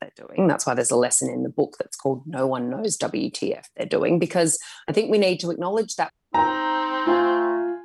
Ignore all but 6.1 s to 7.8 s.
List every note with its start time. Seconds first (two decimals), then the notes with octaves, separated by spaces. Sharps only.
6.34 C4 D#4 A#5
7.07 A3 F4 G#5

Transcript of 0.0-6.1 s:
they're doing. That's why there's a lesson in the book that's called No One Knows WTF They're Doing, because I think we need to acknowledge that.